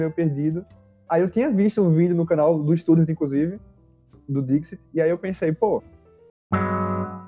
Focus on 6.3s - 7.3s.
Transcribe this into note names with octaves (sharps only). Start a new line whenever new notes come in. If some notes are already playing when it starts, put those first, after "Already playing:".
G2 F#3 G#3 B3